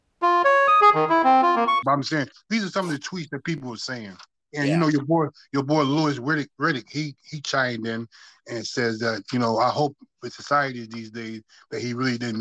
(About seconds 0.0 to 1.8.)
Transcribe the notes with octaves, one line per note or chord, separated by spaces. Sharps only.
F4
C#5
D#6
G#4
D#3
E4
C4
F4
A#3
C#6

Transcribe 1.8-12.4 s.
But I'm saying these are some of the tweets that people were saying. And you know your boy, your boy Louis Riddick, Riddick, he he chimed in and says that you know I hope with society these days that he really didn't